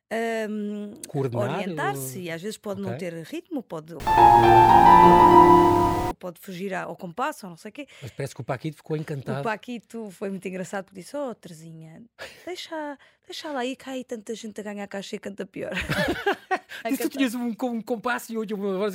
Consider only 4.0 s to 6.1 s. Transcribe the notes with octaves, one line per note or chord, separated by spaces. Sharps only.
A5
A#2 G#5 A#5
A#2
G5 A5
A#2
F3 G#5 A#5
F3 A5 B5
F3 A5 B5
G#2 A#5
B5